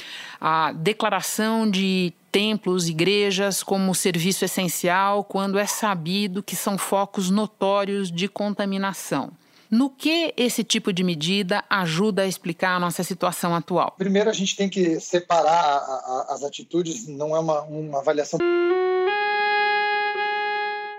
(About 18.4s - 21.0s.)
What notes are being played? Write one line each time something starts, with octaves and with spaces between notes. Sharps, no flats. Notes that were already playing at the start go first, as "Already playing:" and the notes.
Already playing: F4
F#4
G#4
G#4